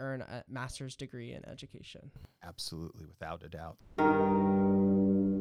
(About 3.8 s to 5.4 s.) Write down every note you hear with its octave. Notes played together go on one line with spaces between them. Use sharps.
G2 D#3 A#4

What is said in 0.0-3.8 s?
earn a master's degree in education. Absolutely, without a doubt.